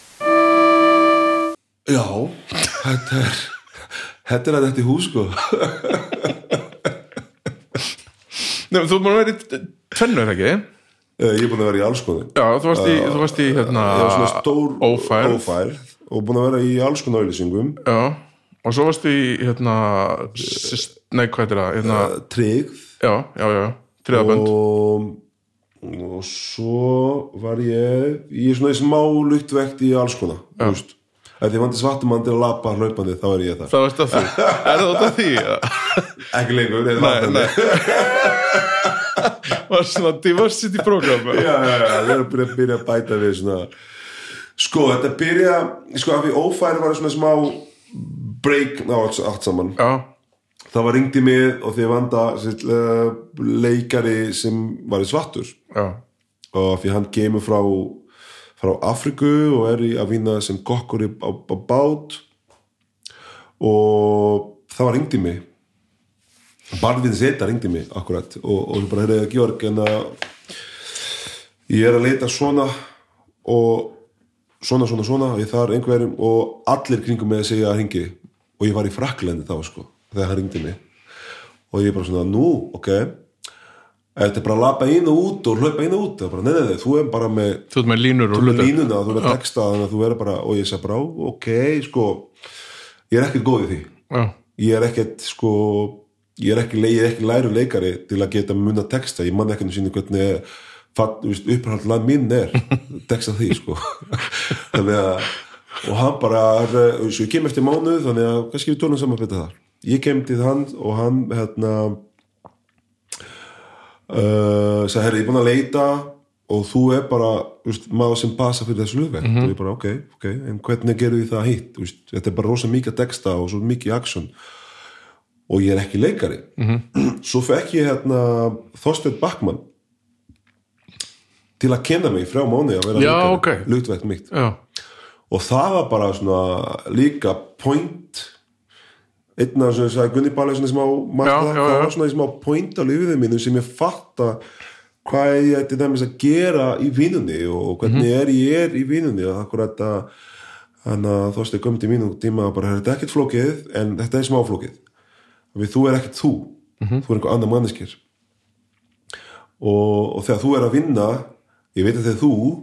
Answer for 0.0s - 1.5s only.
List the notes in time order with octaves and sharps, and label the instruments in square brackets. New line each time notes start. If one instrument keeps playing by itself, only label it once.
[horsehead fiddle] E4 D5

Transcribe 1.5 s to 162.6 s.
já þetta er þetta er að þetta í hús sko. Nei, þú er búin að vera í tvennu, er það ekki? Eh, ég er búin að vera í alls konar Já, þú varst í, þú varst í hérna, svona stór ófærð. og búin að vera í alls konar auðlýsingum Já, og svo varst í hérna, nei, hvað er það? Hérna, tryggð. Já, já, já, triðabönd og, og svo var ég í svona smá luktvekt í alls konar þú veist. Ef þið vandi svartumann til að lappa hlaupandi þá er ég það Það varst að því, er það af því? ekki lengur, Nei, vatnandi nei. Var svona diversity program já, já, já, það er að byrja að bæta við svona sko, þetta byrja sko, af því ófæri var svona smá break á allt, saman. Já, það var ringdi mig og því vanda sitt, uh, leikari sem var í svartur. Já, og því hann kemur frá frá Afriku og er í að vinna sem kokkur á, á bát. Og það var ringdi mig. Barðið þetta ringdi mig akkurat. Og, og svo bara hefði Georg en að ég er að leita svona og svona, svona, svona og ég þar einhverjum og allir kringum mig að segja að ringi og ég var í Fraklandi þá sko þegar hann ringdi mig. Og ég bara svona, nú, ok. Þetta er bara að lappa inn og út og hlaupa inn og út er bara, nei, nei, nei, þú er bara með þú ert með línur og er línuna, þú er með texta þú er bara, og ég sagði bara, "Ó, ok, sko ég er ekkert góð í því. Já, ég er ekkert, sko ég er ekki, er ekki læru leikari til að geta munna texta, ég man ekki um síni hvernig upphald lag minn er texta því, sko. Þannig að, og hann bara svo ég kem eftir mánuð, þannig að kannski við tólum saman betur þar. Ég kem til hann og hann, hérna uh, sagði, herri, ég er búin að leita og þú er bara veist, maður sem passa fyrir þessu hlugvegt og ég bara, ok, ok, en hvernig gerum við það hitt? Veist, þetta er bara rosa mikið texta og svo mikið action. Og ég er ekki leikari. -hmm. svo fekk ég hérna Þorsteinn Backmann til að kenna mig frá mánu að vera Já, leikari, ok. hlugvegt mitt. Já, og það var bara svona líka point einn af þessum sagði Gunni það já. var svona smá point á lífið mínu sem ég fatta hvað ég ætti dæmis að gera í vinnunni og hvernig Mhm. er ég er í vinnunni og akkurat að veist, ég komið til mínu tíma og bara, þetta er ekkert flókið en þetta er smá flókið við þú er ekkert þú Mhm. þú er einhver annar manneskir og, og þegar þú er að vinna ég veit að er þú